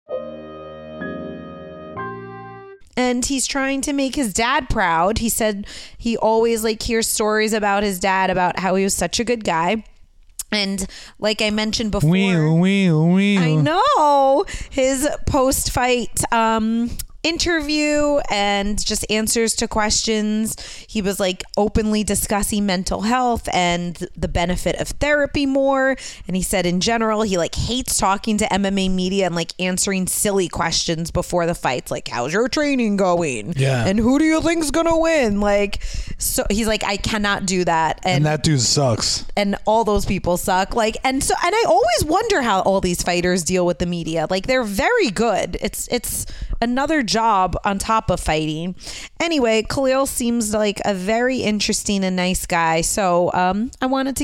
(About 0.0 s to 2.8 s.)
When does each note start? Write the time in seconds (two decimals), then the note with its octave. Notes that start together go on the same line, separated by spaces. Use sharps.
0.09 D#2 C5 D5 D#5
1.00 F2 G3 G#6
1.95 A#1 G4 C6 G6